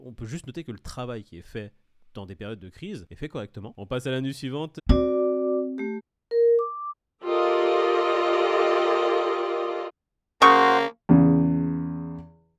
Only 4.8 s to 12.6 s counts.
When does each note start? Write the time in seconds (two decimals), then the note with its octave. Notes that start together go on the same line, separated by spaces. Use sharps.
4.89 C4 F#4 D5 D6
5.78 A3 G4
6.31 A#4
6.59 D6
7.23 F4 G4 A4 A#4 D5 D#5
10.42 C#3 A#3 F#4 C5 C#6
11.09 E2 C#3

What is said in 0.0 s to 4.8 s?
On peut juste noter que le travail qui est fait dans des périodes de crise est fait correctement. On passe à la news suivante.